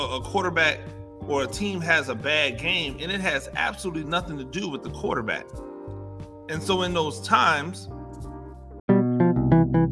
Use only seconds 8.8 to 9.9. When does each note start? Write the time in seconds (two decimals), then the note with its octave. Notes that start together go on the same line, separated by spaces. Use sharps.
8.89 B2 G3
9.20 F3
9.36 C2
9.52 E3
9.74 E3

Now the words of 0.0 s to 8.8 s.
a quarterback or a team has a bad game, and it has absolutely nothing to do with the quarterback. And so in those times,